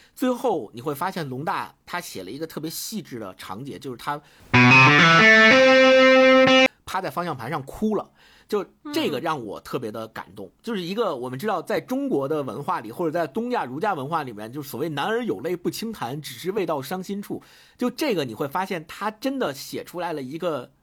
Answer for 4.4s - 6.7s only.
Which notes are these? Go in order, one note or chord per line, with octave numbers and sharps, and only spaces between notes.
B2
C3
D3
F3
E3
A3
C4
C4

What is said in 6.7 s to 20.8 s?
趴在方向盘上哭了。就这个让我特别的感动。就是一个我们知道，在中国的文化里，或者在东亚儒家文化里面，就所谓“男儿有泪不轻弹，只是未到伤心处”。就这个你会发现，他真的写出来了一个。